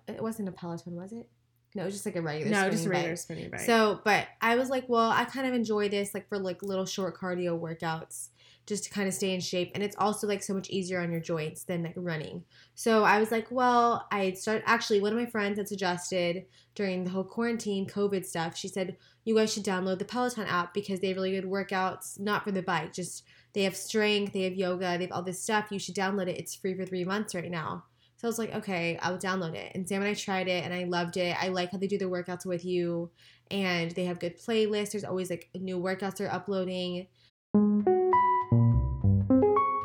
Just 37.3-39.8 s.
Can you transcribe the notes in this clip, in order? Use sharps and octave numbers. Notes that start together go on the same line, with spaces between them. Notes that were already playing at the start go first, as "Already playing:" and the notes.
G#3
F#4
B5
A#2
C2
G2
C4
G#4
C#6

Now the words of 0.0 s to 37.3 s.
It wasn't a Peloton, was it? No, it was just like a regular. no, just a regular bike. spinning bike. So, but I was like, well, I kind of enjoy this like for like little short cardio workouts just to kind of stay in shape. And it's also like so much easier on your joints than like running. So I was like, well, I started actually one of my friends had suggested during the whole quarantine COVID stuff, she said, you guys should download the Peloton app because they have really good workouts, not for the bike, just they have strength, they have yoga, they have all this stuff. You should download it. It's free for three months right now. So I was like, okay, I'll download it. And Sam and I tried it and I loved it. I like how they do the workouts with you and they have good playlists. There's always like new workouts they're uploading